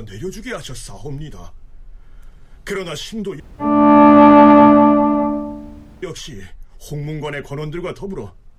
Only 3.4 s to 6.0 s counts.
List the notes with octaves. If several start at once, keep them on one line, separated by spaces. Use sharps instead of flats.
A3 D4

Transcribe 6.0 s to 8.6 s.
역시 홍문관의 관원들과 더불어